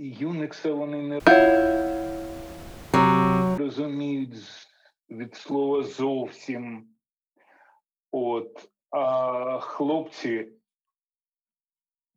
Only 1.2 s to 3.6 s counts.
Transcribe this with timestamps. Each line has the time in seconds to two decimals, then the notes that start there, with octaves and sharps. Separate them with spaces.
1.27 E4 F4 C#5 F#5 G6
2.94 C3 F#3